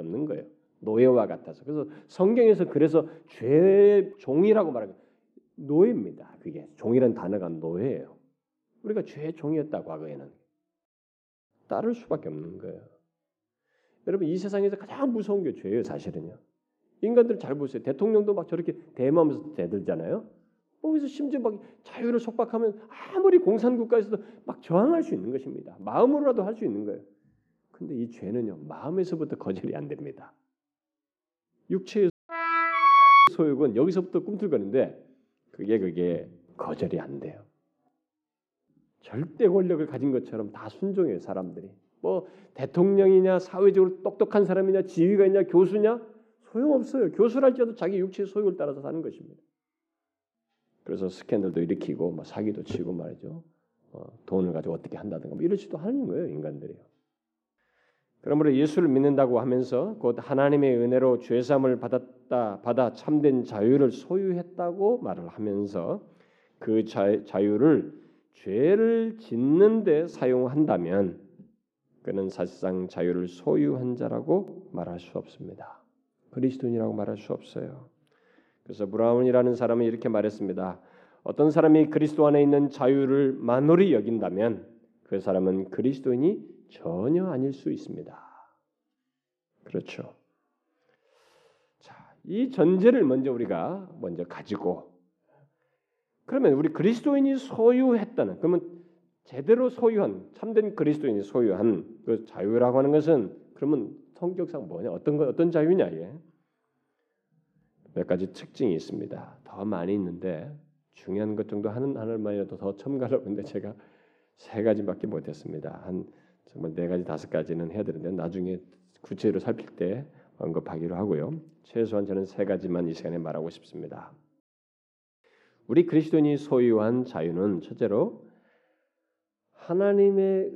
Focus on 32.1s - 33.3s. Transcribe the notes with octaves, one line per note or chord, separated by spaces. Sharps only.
E4
C#6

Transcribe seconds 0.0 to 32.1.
없는 거예요. 노예와 같아서. 그래서 성경에서 그래서 죄 종이라고 말하는 노예입니다. 그게 종이라는 단어가 노예예요. 우리가 죄 종이었다 과거에는 따를 수밖에 없는 거예요. 여러분 이 세상에서 가장 무서운 게 죄예요, 사실은요. 인간들 잘 보세요. 대통령도 막 저렇게 대마하면서 대들잖아요. 거기서 심지어 막 자유를 속박하면 아무리 공산국가에서도 막 저항할 수 있는 것입니다. 마음으로라도 할수 있는 거예요. 근데 이 죄는요, 마음에서부터 거절이 안 됩니다. 육체의